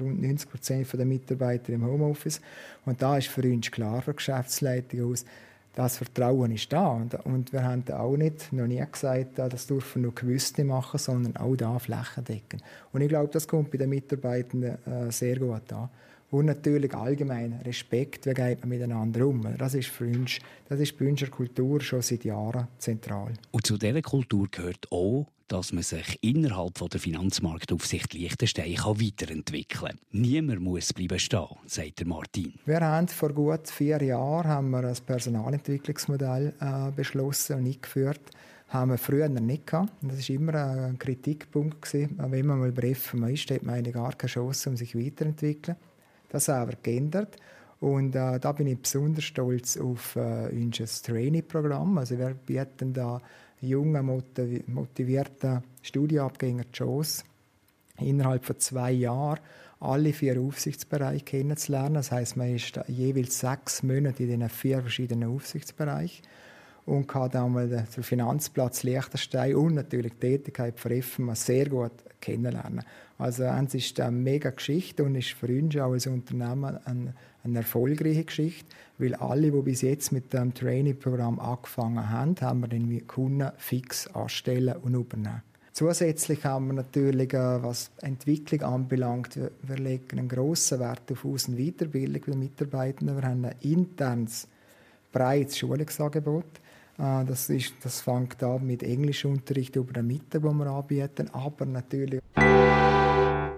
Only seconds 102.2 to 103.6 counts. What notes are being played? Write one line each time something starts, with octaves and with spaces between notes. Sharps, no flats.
D2 G4 B4 B6